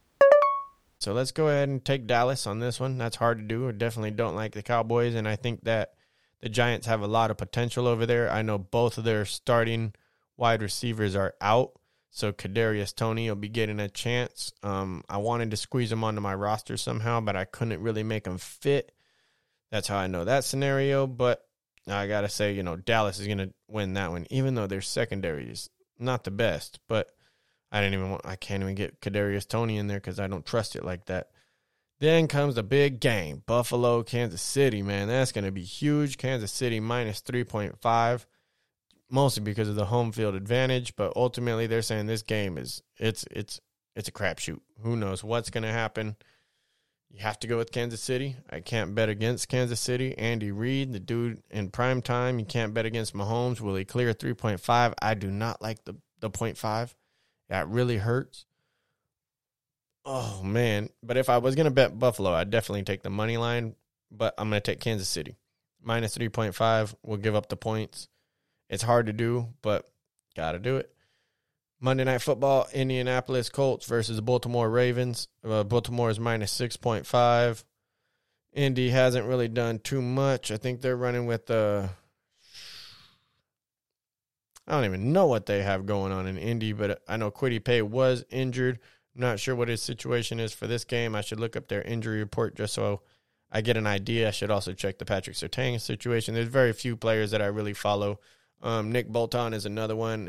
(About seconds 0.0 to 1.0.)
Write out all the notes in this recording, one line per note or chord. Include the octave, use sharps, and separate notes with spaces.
C#5
D5
C#6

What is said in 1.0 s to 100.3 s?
So let's go ahead and take Dallas on this one. That's hard to do. I definitely don't like the Cowboys. And I think that the Giants have a lot of potential over there. I know both of their starting wide receivers are out. So Kadarius Toney will be getting a chance. Um, I wanted to squeeze him onto my roster somehow, but I couldn't really make him fit. That's how I know that scenario. But I gotta say, you know, Dallas is gonna win that one, even though their secondary is not the best. But I didn't even want. I can't even get Kadarius Toney in there because I don't trust it like that. Then comes the big game, Buffalo, Kansas City. Man, that's gonna be huge. Kansas City minus three point five mostly because of the home field advantage. But ultimately, they're saying this game is it's it's it's a crapshoot. Who knows what's to happen? You have to go with Kansas City. I can't bet against Kansas City. Andy Reid, the dude in prime time. You can't bet against Mahomes. Will he clear 3.5? I do not like the, the 0.5. That really hurts. Oh, man. But if I was going to bet Buffalo, I'd definitely take the money line. But I'm going to take Kansas City. Minus 3.5. We'll give up the points. It's hard to do, but got to do it. Monday Night Football, Indianapolis Colts versus Baltimore Ravens. Uh, Baltimore is minus 6.5. Indy hasn't really done too much. I think they're running with the. Uh, I don't even know what they have going on in Indy, but I know Kwity Paye was injured. I'm not sure what his situation is for this game. I should look up their injury report just so I get an idea. I should also check the Patrick Surtain situation. There's very few players that I really follow um, Nick Bolton is another one.